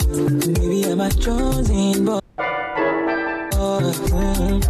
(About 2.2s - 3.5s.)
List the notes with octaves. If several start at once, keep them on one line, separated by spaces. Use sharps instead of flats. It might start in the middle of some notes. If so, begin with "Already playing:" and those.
B4 D5 F5 F#5
E4 G#4 A#4 C#5 A5 B5
D5 E5 G5 A5
A5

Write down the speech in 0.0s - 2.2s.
Maybe I'm a chosen boy.